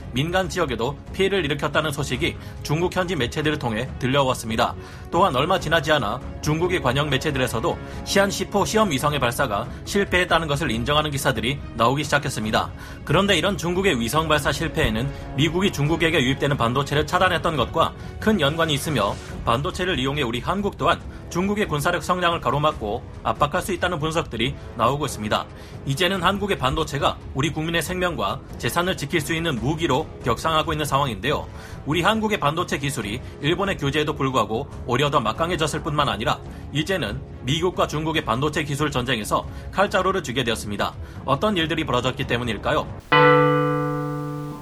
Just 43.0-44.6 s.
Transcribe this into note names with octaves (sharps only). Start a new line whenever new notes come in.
D3 B4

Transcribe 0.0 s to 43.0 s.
민간 지역에도 피해를 일으켰다는 소식이 중국 현지 매체들을 통해 들려왔습니다. 또한 얼마 지나지 않아 중국의 관영 매체들에서도 시안 10호 시험 위성의 발사가 실패했다는 것을 인정하는 기사들이 나오기 시작했습니다. 그런데 이런 중국의 위성 발사 실패에는 미국이 중국에게 유입되는 반도체를 차단했던 것과 큰 연관이 있으며 반도체를 이용해 우리 한국 또한 중국의 군사력 성장을 가로막고 압박할 수 있다는 분석들이 나오고 있습니다. 이제는 한국의 반도체가 우리 국민의 생명과 재산을 지킬 수 있는 무기로 격상하고 있는 상황인데요. 우리 한국의 반도체 기술이 일본의 규제에도 불구하고 오히려 더 막강해졌을 뿐만 아니라 이제는 미국과 중국의 반도체 기술 전쟁에서 칼자루를 쥐게 되었습니다. 어떤 일들이 벌어졌기 때문일까요?